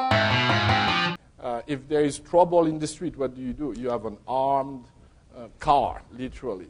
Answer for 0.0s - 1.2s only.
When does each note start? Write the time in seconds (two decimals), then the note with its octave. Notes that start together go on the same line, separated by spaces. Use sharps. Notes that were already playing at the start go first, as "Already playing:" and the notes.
Already playing: C4
0.11 G#2 A3
0.30 B2 A3
0.49 G#2 F4
0.68 G#2 C4
0.87 F3 D4